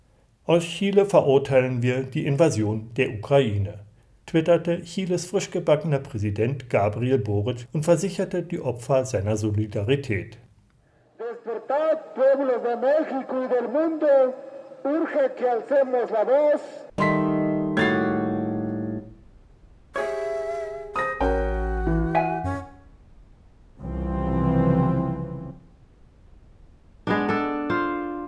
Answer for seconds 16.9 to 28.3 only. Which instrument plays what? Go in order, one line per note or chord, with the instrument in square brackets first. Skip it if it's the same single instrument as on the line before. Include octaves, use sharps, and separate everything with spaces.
[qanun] D#3 A3 [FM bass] G3 [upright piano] D#4 C6 B6
[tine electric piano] A2 [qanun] A#3 D#4 F#4 [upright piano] G#6 A6 C7
[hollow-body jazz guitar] G4 G#4 C#5 [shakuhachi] E5
[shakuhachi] C5 [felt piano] D#6 A#6
[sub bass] A1 [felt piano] C#4 A#4 G5 [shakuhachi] F#4
[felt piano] E3
[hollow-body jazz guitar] E5 F#5 G#5
[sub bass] F#2 [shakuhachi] C#4
[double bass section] C2 C#3 E3 F3 C4
[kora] G#3 B3 D4
D4 A4
F4 C5